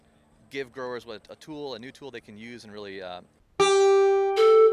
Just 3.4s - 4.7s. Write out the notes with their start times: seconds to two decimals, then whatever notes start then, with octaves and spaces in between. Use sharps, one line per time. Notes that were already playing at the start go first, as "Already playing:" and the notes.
3.60 G4
4.37 A4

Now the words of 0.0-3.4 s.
give growers what, a tool, a new tool they can use and really uh,